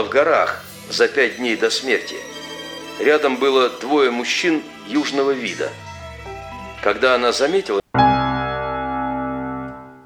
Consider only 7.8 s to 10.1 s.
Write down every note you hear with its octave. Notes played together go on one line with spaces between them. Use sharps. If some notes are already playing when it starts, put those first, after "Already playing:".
C2 G#5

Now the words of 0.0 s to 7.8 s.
в горах за пять дней до смерти. Рядом было двое мужчин южного вида. Когда она заметила